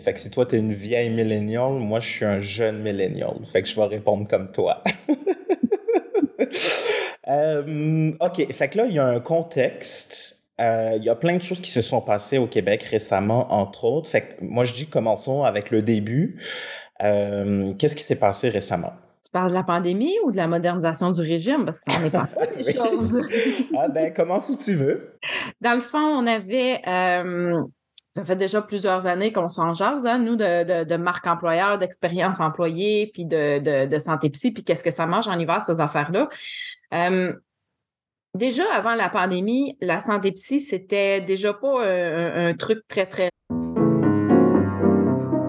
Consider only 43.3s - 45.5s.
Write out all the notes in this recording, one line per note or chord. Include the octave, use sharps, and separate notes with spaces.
E2
C#3 E3 A3
G#2
F3 A#3 C#4 F#4
G2
E3 G3 A#3
C3
D#4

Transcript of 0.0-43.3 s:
Fait que si toi, t'es une vieille millennial, moi, je suis un jeune millennial. Fait que je vais répondre comme toi. Euh, OK. Fait que là, il y a un contexte. Euh, Il y a plein de choses qui se sont passées au Québec récemment, entre autres. Fait que moi, je dis commençons avec le début. Euh, Qu'est-ce qui s'est passé récemment? Parles de la pandémie ou de la modernisation du régime? Parce que ça n'est pas des Oui. choses. Ah ben, commence où tu veux. Dans le fond, on avait, euh, ça fait déjà plusieurs années qu'on s'en jase, hein, nous, de, de, de marque employeur, d'expérience employée, puis de, de, de santé psy, puis qu'est-ce que ça mange en hiver, ces affaires-là. Euh, déjà, avant la pandémie, la santé psy, c'était déjà pas un, un truc très, très